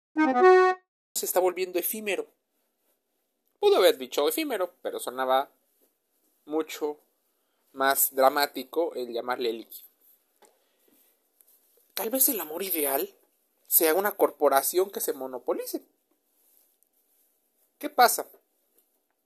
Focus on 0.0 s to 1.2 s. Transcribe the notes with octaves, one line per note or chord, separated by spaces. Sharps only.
D#4
C4
B3
F#4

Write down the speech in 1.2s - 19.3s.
se está volviendo efímero. Pudo haber dicho efímero, pero sonaba mucho más dramático el llamarle líquido. Tal vez el amor ideal sea una corporación que se monopolice. ¿Qué pasa?